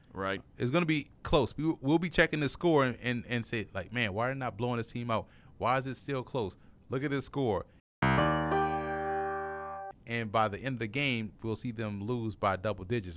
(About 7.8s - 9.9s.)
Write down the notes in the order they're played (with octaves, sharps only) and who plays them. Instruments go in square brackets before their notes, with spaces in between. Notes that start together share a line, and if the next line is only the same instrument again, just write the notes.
[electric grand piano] C2
[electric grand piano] D#2 [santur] D5
[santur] G4 G5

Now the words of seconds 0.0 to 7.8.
Right. It's going to be close. We, we'll be checking the score and, and, and say, like, man, why are they not blowing this team out? Why is it still close? Look at this score.